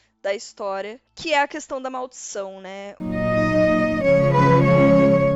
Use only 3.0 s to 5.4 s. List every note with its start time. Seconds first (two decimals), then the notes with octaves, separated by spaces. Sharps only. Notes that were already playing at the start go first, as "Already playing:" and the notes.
Already playing: A#2 F#3 A#3 D#4
3.14 D#5
4.04 C#3 F3 G#3 C#4 C#5
4.33 B4
4.63 C#5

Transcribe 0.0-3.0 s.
da história, que é a questão da maldição, né?